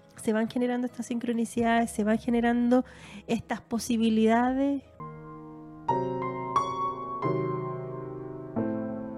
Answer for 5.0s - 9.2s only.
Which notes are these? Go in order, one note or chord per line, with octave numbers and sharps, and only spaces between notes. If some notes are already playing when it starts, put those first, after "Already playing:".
Already playing: D#3 A#3 C6
C3 F#3 C4 A#5
C6
C#6
C3 D#3 F#3 C6
A2 A3 C4